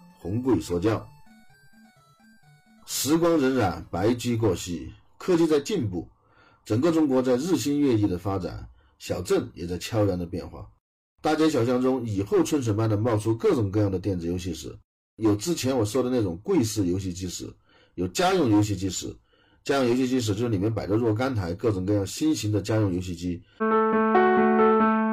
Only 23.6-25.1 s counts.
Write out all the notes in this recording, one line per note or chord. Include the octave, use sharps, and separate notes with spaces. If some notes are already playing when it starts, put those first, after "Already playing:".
Already playing: A3
A4
A3
F#4
A3
A4
A3